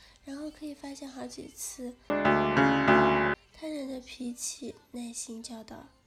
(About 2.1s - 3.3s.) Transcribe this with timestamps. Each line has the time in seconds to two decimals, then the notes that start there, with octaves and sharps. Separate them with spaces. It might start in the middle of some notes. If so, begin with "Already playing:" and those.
Already playing: D2 G#3 D4
2.25 D2
2.57 C#3
2.88 D2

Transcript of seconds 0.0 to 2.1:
然后可以发现，好几次